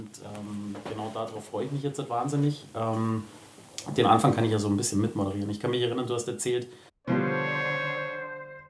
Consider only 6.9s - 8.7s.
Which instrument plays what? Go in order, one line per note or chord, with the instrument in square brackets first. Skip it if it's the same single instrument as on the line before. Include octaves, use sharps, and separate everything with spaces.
[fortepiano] B2 F3 G3 [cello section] D3 [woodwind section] C5 [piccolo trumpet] C#5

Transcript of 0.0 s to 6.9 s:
Und ähm, genau darauf freue ich mich jetzt wahnsinnig. Ähm, den Anfang kann ich ja so ein bisschen mitmoderieren. Ich kann mich erinnern, du hast erzählt,